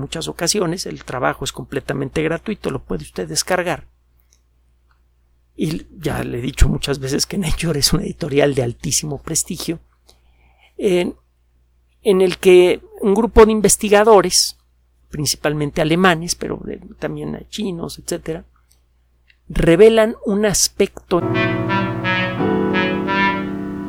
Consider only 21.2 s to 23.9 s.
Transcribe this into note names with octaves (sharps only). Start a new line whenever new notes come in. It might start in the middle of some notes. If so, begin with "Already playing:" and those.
Already playing: B1 A2 F#3 B3 E4
A3
G3
F#3
G2 E3 B3 F#4 A4
F#3
G3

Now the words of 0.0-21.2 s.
muchas ocasiones. El trabajo es completamente gratuito, lo puede usted descargar. Y ya le he dicho muchas veces que Nature es una editorial de altísimo prestigio, en, el que un grupo de investigadores, principalmente alemanes, pero también chinos, etc., revelan un aspecto